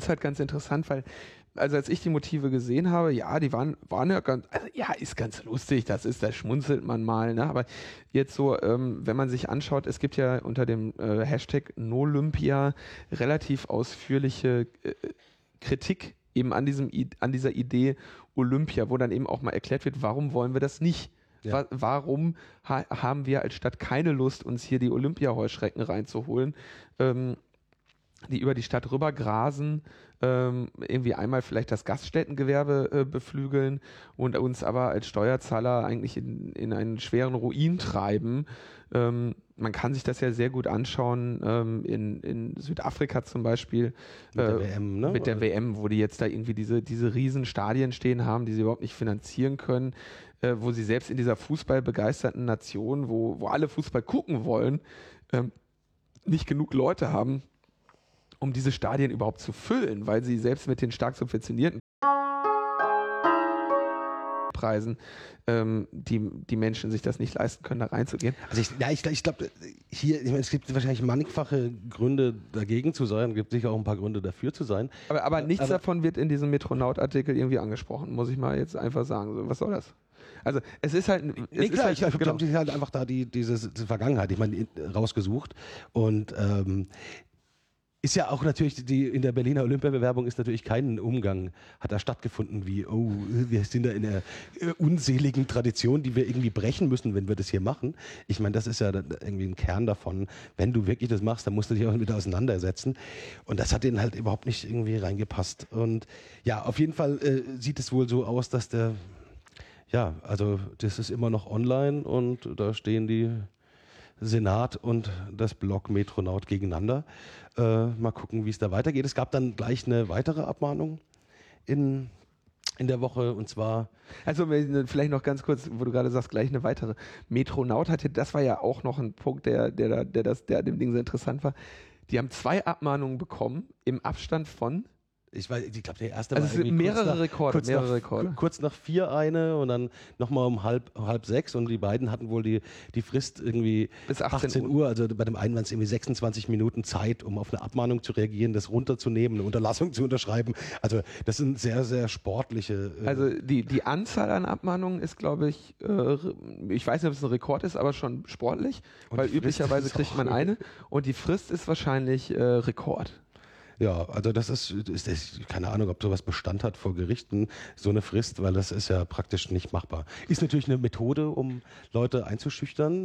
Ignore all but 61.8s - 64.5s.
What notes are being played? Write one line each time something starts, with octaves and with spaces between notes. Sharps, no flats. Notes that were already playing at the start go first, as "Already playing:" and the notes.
C#4
G#4
G#3 E5 G5
D#4 E4 E5 A#5
C#5